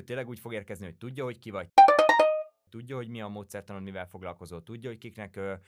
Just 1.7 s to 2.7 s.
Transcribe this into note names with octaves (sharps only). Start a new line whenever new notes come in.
G5
D5
D#5
A#5
D#5